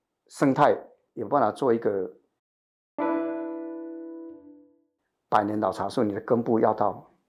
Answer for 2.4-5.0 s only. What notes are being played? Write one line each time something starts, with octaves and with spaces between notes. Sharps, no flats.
D4 E4 B4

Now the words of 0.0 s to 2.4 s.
生态有办法做一个